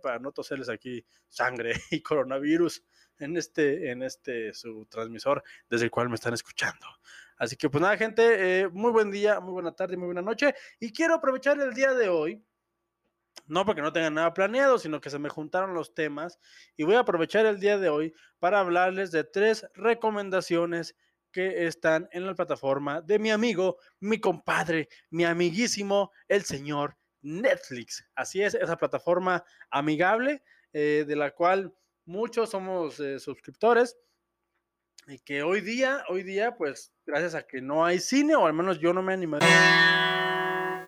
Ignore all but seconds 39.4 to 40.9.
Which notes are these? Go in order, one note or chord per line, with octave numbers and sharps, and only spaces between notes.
E3 F#3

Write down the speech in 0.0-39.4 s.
para no toserles aquí sangre y coronavirus en este, en este su transmisor desde el cual me están escuchando. Así que pues nada, gente, eh, muy buen día, muy buena tarde, muy buena noche. Y quiero aprovechar el día de hoy, no porque no tenga nada planeado, sino que se me juntaron los temas. Y voy a aprovechar el día de hoy para hablarles de tres recomendaciones que están en la plataforma de mi amigo, mi compadre, mi amiguísimo, el señor Netflix. Así es, esa plataforma amigable eh, de la cual muchos somos eh, suscriptores y que hoy día, hoy día, pues gracias a que no hay cine, o al menos yo no me he animado